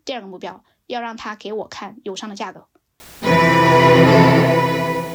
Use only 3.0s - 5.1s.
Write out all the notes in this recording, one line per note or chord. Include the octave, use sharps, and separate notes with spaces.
F2 C3 E3 B4
A4
B4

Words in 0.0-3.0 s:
第二个目标要让他给我看友商的价格，